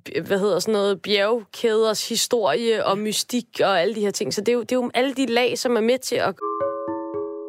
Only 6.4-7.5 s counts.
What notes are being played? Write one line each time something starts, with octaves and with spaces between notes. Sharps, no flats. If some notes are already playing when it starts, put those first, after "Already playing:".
Already playing: E4 G#4 C6 D6
C#5
E4
G#4